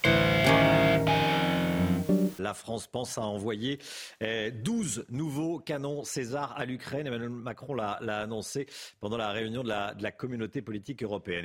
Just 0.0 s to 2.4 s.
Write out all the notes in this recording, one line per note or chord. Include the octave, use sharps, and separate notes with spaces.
A1 D2 E3 E4 C5
D#3 C#4 G4
F2 G#5
F#2
F#3 G3 D4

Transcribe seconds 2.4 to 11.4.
La France pense à envoyer 12 eh, nouveaux canons César à l'Ukraine. Emmanuel Macron l'a annoncé pendant la réunion de la, de la communauté politique européenne.